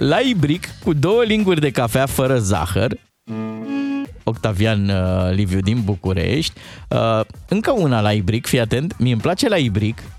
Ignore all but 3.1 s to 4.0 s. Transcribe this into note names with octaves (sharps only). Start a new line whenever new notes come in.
A2
C#4